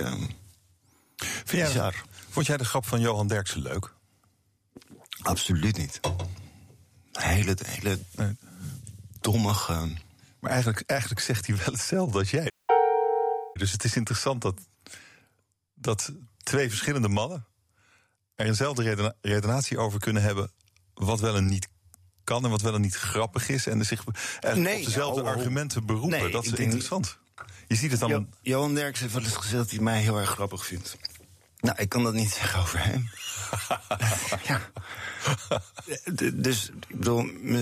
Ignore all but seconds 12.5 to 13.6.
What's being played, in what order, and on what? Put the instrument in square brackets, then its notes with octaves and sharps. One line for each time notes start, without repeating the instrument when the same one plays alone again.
[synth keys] A4 A#4 F#5 G5 A#5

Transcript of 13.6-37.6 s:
Dus het is interessant dat, dat twee verschillende mannen er eenzelfde redenatie over kunnen hebben. wat wel en niet kan en wat wel en niet grappig is. En zich nee, op dezelfde argumenten beroepen. dat is interessant. Je ziet het dan. Johan Derksen heeft wel eens gezegd dat hij mij heel erg grappig vindt. Nou, ik kan dat niet zeggen over hem. ja. Dus, ik bedoel.